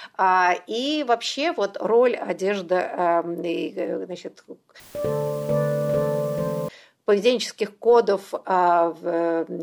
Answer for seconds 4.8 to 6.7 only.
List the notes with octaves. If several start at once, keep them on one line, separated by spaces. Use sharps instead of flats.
D5
D3 A3 C4 A4 C5
D3 A3 C4 B4 D5
D5
E3 G#3 C4 A4 C5
E3 G#3 C4 A4 C5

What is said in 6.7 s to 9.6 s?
поведенческих кодов а, в,